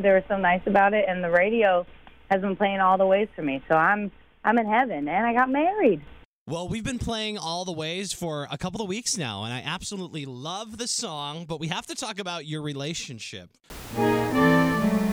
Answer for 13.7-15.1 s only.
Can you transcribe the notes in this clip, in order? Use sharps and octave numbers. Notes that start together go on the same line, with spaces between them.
A#2 A#3 D#4 G#4
E3 C4 A4 D5
F#3 G#3 A3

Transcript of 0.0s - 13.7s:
They were so nice about it, and the radio has been playing all the ways for me. So I'm I'm in heaven, and I got married. Well, we've been playing All the Ways for a couple of weeks now, and I absolutely love the song, but we have to talk about your relationship.